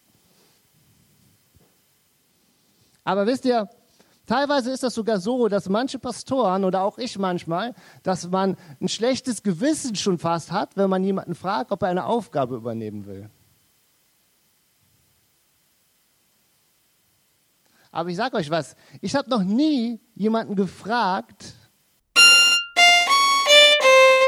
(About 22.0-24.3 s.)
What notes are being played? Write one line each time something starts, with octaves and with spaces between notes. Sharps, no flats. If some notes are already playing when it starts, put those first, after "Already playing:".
F6
F5
C#6
D5
C5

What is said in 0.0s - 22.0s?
Aber wisst ihr, teilweise ist das sogar so, dass manche Pastoren oder auch ich manchmal, dass man ein schlechtes Gewissen schon fast hat, wenn man jemanden fragt, ob er eine Aufgabe übernehmen will. Aber ich sage euch was, ich habe noch nie jemanden gefragt,